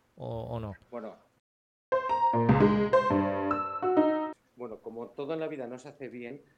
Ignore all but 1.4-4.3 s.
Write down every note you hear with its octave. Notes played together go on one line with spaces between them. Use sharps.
C5
A#5
A#2
C#2
G#3
C5
G2
E6
F#4
D#4